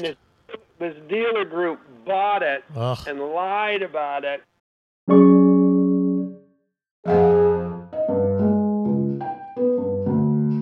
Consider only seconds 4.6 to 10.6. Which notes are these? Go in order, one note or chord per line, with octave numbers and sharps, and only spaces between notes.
F#3 C#4 G#4 D5 C#6
F2 F3 G#4 F5 F#5
D#5
G2
G#3
C#2
G5
B3
G2
D2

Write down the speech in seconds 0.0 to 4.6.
And this, this dealer group bought it Ugh. and lied about it.